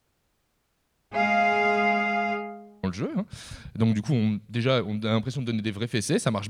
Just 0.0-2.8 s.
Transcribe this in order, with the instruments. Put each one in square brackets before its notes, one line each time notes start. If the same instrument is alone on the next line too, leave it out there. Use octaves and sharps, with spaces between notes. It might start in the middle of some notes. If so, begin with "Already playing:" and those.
[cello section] G#3 G#4 F5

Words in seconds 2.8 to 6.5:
jeu. hein. Donc du coup, on, déjà, on a l'impression de donner des vrais fessées, ça marche